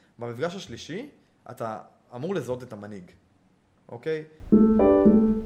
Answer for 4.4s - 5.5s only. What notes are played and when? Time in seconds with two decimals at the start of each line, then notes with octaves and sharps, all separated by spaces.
4.52 A3
4.79 D4 G4 B4 D5
5.05 A3